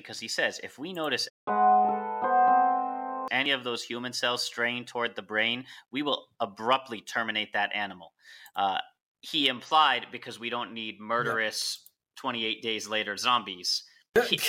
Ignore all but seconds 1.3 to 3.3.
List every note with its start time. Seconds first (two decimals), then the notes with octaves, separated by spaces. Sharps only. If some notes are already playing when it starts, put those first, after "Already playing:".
1.47 G#3 B4 D#5 F#5
1.84 A4 A5
2.22 B3 C5
2.47 C4 D#5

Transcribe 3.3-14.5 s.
any of those human cells straying toward the brain, we will abruptly terminate that animal. Uh, he implied because we don't need murderous 28 days later zombies. He,